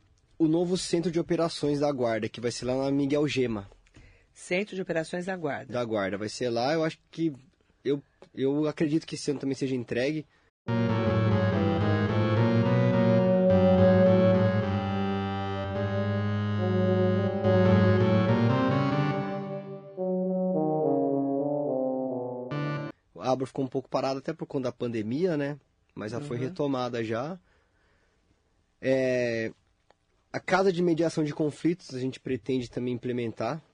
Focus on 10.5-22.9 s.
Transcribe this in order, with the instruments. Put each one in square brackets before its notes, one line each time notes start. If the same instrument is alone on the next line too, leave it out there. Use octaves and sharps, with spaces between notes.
[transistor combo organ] A#2 [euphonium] F#3
[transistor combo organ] A2
[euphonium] F#3
[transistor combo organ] G#2
A2
[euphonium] F#3
[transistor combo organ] G#2
[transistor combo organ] G2 [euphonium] E3
[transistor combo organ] G#2 [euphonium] D#3
[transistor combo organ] A2 [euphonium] F3
[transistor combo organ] A#2 [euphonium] F#3
[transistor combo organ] B2
A#2
G2
G#2
A2
G#2
G2
[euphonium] G3
[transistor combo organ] G#2
[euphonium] F#3
F#3
G3
[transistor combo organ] G#2 [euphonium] F#3
[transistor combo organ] A2
G#2
[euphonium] F#3
[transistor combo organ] A2
[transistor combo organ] A#2 [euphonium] G3
[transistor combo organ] C3
C#3
D3
[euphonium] F#3
F#3
D#3
C#3
C#3
D3
C3
B2
[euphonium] A2 [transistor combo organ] D3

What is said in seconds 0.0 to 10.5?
O novo centro de operações da Guarda, que vai ser lá na Miguel Gema, Centro de Operações da Guarda. da Guarda. Vai ser lá, eu acho que... Eu, eu acredito que esse ano também seja entregue.